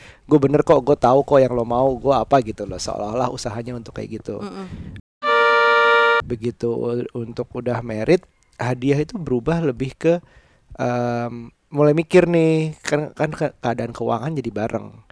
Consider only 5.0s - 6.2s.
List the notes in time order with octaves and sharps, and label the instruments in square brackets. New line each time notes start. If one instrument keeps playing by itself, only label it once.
[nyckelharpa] A#4 D5